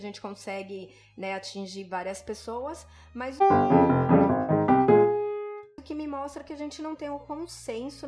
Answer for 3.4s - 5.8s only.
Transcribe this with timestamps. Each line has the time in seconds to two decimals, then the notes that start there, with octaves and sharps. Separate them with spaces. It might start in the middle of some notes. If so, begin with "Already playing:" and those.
Already playing: G4
3.50 G1
3.70 F2 C#3
3.89 F1
4.09 F2 C#3 G3
4.29 G#1
4.49 G#2 D#3
4.68 C2 G4
4.88 A#2 G#3 G#4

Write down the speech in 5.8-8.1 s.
o que me mostra que a gente não tem o um consenso